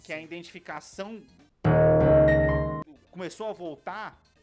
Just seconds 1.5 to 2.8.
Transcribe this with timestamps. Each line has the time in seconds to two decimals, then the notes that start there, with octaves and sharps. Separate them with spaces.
1.64 D#1
2.00 C#2
2.28 A#6
2.49 C6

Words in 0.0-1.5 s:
que a identificação